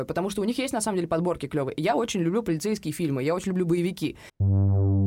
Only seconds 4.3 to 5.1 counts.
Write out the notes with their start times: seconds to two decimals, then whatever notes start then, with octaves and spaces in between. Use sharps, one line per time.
4.40 G2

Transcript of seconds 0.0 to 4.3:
потому что у них есть, на самом деле, подборки клевые. Я очень люблю полицейские фильмы, я очень люблю боевики.